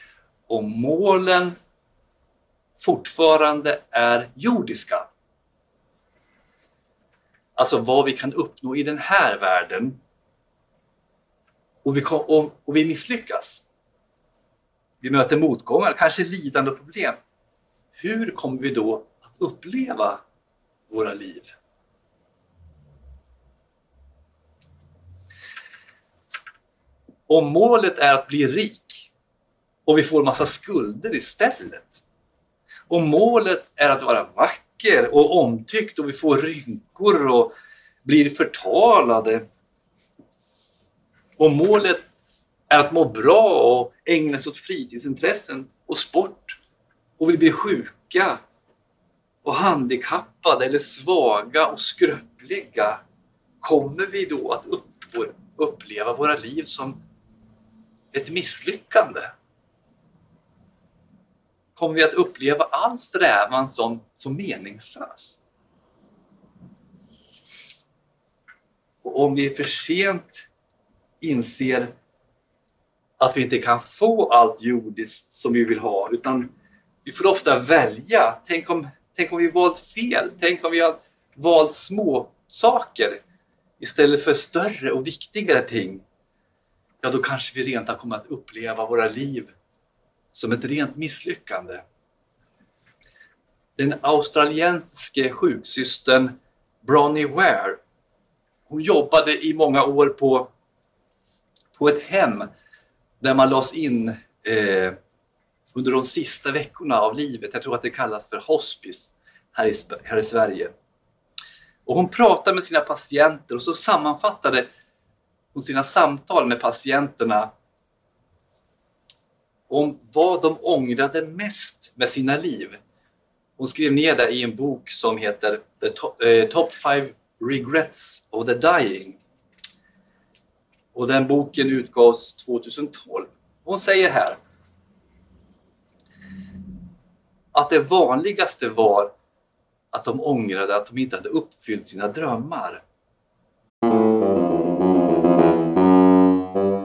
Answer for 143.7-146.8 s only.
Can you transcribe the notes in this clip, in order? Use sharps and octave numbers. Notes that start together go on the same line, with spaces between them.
A#2
A2
G2
F2
E2
F2
F#2
F2
E2
F2
E2
F#2
G2